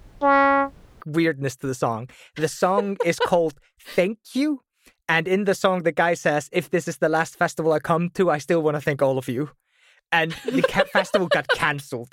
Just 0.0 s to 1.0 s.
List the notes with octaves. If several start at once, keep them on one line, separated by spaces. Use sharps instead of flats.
C#4